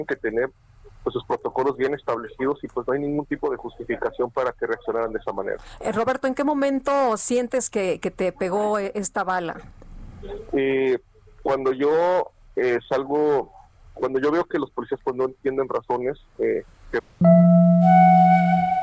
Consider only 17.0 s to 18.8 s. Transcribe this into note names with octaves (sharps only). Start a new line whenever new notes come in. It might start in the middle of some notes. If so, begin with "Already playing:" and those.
F3 E5
F#5